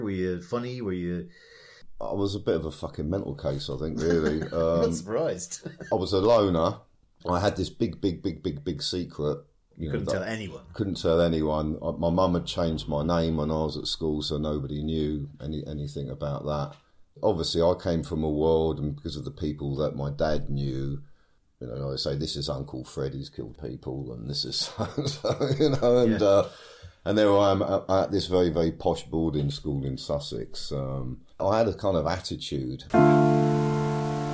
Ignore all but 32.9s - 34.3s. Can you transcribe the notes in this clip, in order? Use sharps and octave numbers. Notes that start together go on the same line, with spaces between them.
D3 A3 F4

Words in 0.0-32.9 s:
Were you funny? Were you? I was a bit of a fucking mental case. I think really. Um, not surprised. I was a loner. I had this big, big, big, big, big secret. You Couldn't that- tell anyone. couldn't tell anyone. My mum had changed my name when I was at school, so nobody knew any anything about that. Obviously, I came from a world, and because of the people that my dad knew, you know, I say this is Uncle Fred. He's killed people, and this is so, you know, and Yeah. uh, and there I am at, at this very very posh boarding school in Sussex. Um, I had a kind of attitude.